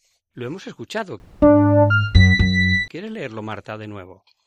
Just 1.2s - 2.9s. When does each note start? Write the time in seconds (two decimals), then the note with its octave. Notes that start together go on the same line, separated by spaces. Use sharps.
1.42 G#2 D4
1.90 F6
2.15 F#2 B6
2.39 F#2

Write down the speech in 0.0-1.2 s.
Lo hemos escuchado.